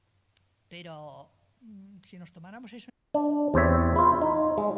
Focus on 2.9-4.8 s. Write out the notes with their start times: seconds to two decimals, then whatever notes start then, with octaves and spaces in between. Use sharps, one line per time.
3.14 D4
3.54 E2 C4 G4 C#5 E5
3.96 E4 F4
4.22 D#4
4.58 G#3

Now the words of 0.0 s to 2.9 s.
Pero mm, si nos tomáramos eso